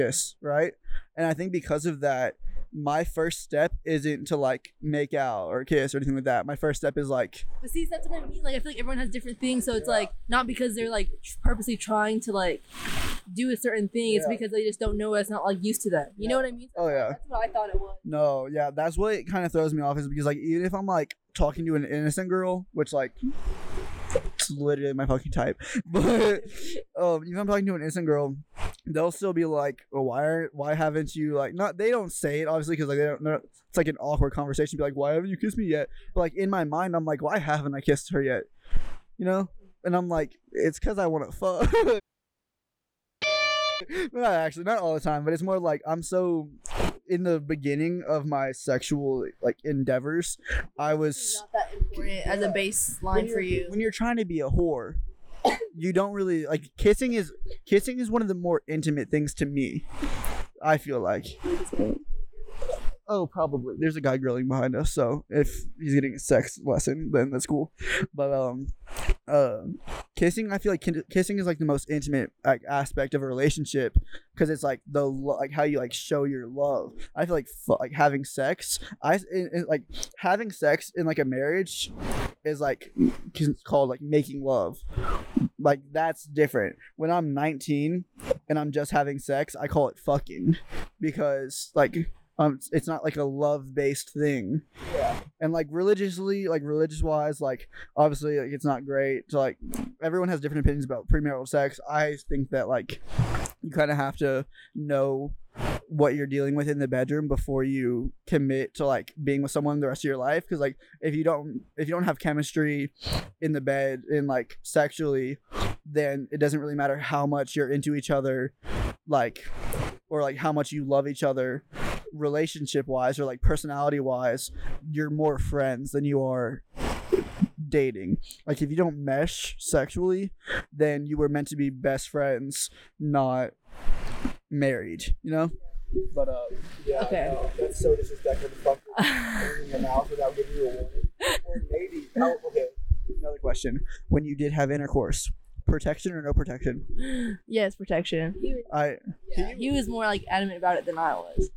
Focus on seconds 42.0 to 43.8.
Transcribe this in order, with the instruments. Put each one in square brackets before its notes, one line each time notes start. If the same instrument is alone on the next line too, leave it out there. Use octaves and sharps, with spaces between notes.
[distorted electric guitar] D5 [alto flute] D#5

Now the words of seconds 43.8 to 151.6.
not actually, not all the time, but it's more like I'm so in the beginning of my sexual like endeavors, I was Not that important as a baseline for you. when you're trying to be a whore. You don't really like kissing is kissing is one of the more intimate things to me. I feel like. Oh, probably. There's a guy grilling behind us, so if he's getting a sex lesson, then that's cool. But um, uh, kissing, I feel like kissing is like the most intimate like aspect of a relationship because it's like the lo- like how you like show your love. I feel like fu- like having sex, I like having sex in like a marriage is like it's called like making love. Like that's different. When I'm 19 and I'm just having sex, I call it fucking because like um it's not like a love based thing. Yeah. And like religiously, like religious wise, like obviously like it's not great. So like everyone has different opinions about premarital sex. I think that like you kind of have to know what you're dealing with in the bedroom before you commit to like being with someone the rest of your life. Because like if you don't if you don't have chemistry in the bed and like sexually then it doesn't really matter how much you're into each other like or like how much you love each other relationship wise or like personality wise you're more friends than you are dating. Like if you don't mesh sexually then you were meant to be best friends not married you know but uh yeah Okay. no, that's so disrespectful to fuck in your mouth without giving you a warning or maybe oh, okay another question when you did have intercourse protection or no protection? Yes, protection. He was, I yeah, he was more like adamant about it than I was.